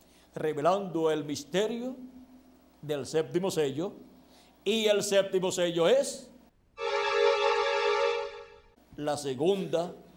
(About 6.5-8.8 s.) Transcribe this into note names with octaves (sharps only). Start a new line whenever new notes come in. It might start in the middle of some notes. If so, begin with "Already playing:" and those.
G#4 A#4 C#5 A5 D6 E6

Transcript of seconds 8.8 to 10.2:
la segunda